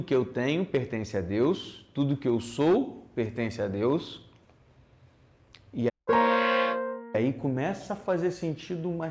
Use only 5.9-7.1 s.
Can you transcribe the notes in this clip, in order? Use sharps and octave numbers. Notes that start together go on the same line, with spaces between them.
G2 F3 A#3 C5 C#5 A#5